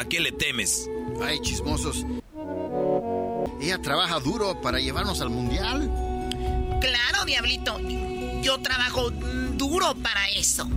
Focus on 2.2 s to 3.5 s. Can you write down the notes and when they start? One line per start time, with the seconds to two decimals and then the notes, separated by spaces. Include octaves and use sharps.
2.34 F#2 D#4
2.43 D4
2.52 D#4
2.65 D3 F#3 B3
2.87 B3
2.97 F#2 A#3
3.29 D3 F#3